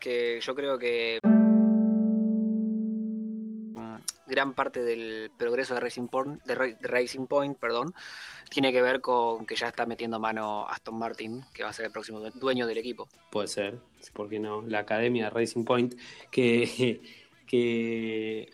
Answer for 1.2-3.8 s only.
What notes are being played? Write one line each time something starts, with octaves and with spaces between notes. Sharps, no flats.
G3 A3